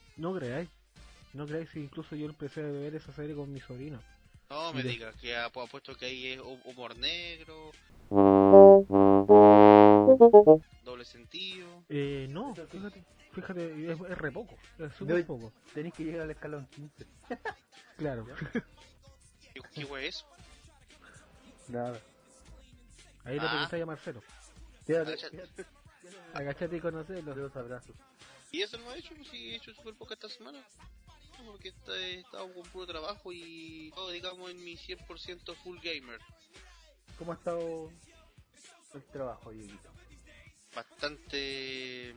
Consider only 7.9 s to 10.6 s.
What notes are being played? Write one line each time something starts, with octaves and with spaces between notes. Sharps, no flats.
G2
G3
G2
G#2 G#3
C4
A#3
G#3
D#3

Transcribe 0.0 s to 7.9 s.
No creáis. No creáis, incluso yo empecé a ver esa serie con mi sobrino. No me digas que ha puesto que ahí es hu- humor negro,